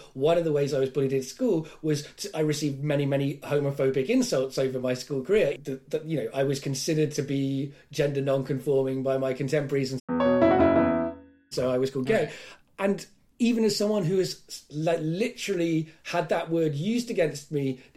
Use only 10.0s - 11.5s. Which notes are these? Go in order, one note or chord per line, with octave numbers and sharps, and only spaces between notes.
E2
B2 C#5
F#1 E4
F#4
F#1 E4
E2 E4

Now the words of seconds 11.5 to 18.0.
so I was called gay. Right. And even as someone who has like literally had that word used against me